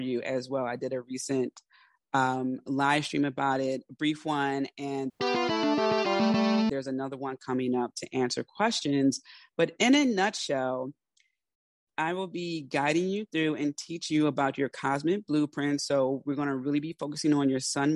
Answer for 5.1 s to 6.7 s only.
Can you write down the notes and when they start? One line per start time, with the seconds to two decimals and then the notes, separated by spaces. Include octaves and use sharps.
5.21 B3 G4
5.35 F4
5.49 A3 E4
5.63 D4
5.77 A3 G4
5.92 G4
6.05 G3 F4
6.20 A3
6.34 G3 A3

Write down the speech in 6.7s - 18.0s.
there's another one coming up to answer questions. But in a nutshell, I will be guiding you through and teach you about your cosmic blueprint. So, we're going to really be focusing on your sun,